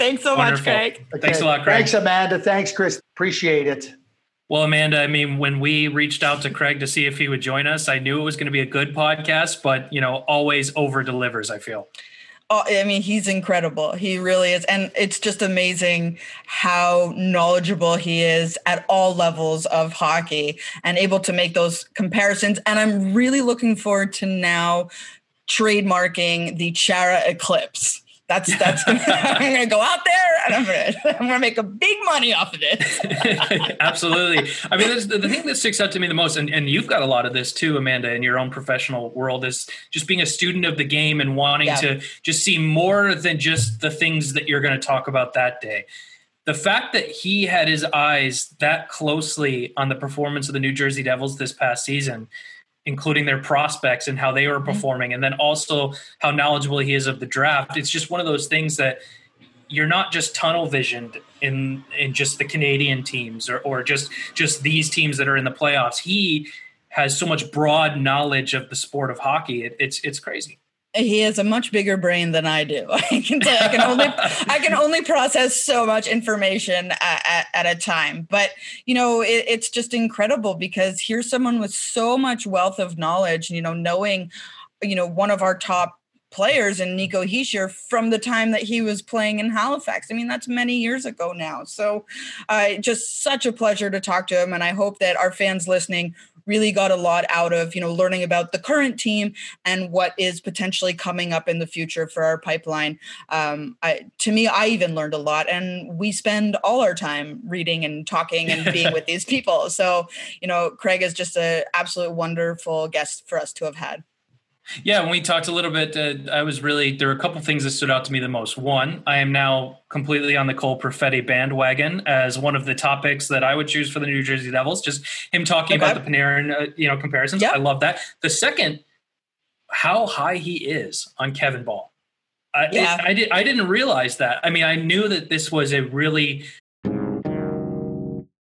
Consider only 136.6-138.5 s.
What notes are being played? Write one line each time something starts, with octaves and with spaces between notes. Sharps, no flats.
C2 G#2 C#3
C#2 F#2 D#3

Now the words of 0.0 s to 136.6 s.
Thanks so Wonderful. much, Craig. Okay. Thanks a lot, Craig. Thanks, Amanda. Thanks, Chris. Appreciate it. Well, Amanda, I mean, when we reached out to Craig to see if he would join us, I knew it was going to be a good podcast, but you know, always over delivers, I feel. Oh, I mean, he's incredible. He really is. And it's just amazing how knowledgeable he is at all levels of hockey and able to make those comparisons. And I'm really looking forward to now trademarking the Chara Eclipse. That's that's I'm gonna go out there and I'm gonna I'm gonna make a big money off of it. Absolutely. I mean, the, the thing that sticks out to me the most, and, and you've got a lot of this too, Amanda, in your own professional world, is just being a student of the game and wanting yeah. to just see more than just the things that you're going to talk about that day. The fact that he had his eyes that closely on the performance of the New Jersey Devils this past season including their prospects and how they were performing, and then also how knowledgeable he is of the draft. It's just one of those things that you're not just tunnel visioned in in just the Canadian teams or or just just these teams that are in the playoffs. He has so much broad knowledge of the sport of hockey. It, it's it's crazy he has a much bigger brain than I do. I can tell, I can only I can only process so much information at, at, at a time. But you know, it, it's just incredible because here's someone with so much wealth of knowledge. You know, knowing, you know, one of our top players in Nico Hischier from the time that he was playing in Halifax. I mean, that's many years ago now. So, uh, just such a pleasure to talk to him, and I hope that our fans listening really got a lot out of you know learning about the current team and what is potentially coming up in the future for our pipeline. Um, I, to me i even learned a lot and we spend all our time reading and talking and being with these people. So you know craig is just an absolute wonderful guest for us to have had yeah, when we talked a little bit, uh, I was really there were a couple things that stood out to me the most. One, I am now completely on the Cole Perfetti bandwagon as one of the topics that I would choose for the New Jersey Devils. Just him talking okay. about the Panarin, uh, you know, comparisons. I love that. The second, how high he is on Kevin Bahl. I, yeah. It, I, did, I didn't realize that. I mean, I knew that this was a really